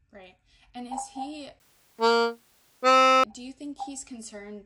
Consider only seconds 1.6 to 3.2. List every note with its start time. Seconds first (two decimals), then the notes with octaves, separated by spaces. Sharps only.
2.01 A#3
2.84 C4